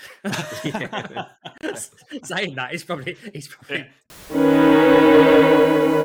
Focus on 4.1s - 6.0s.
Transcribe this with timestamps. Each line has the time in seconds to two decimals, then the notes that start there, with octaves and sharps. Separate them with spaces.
4.32 D#3 C#4 B4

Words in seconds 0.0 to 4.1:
then. Saying that, he's probably he's probably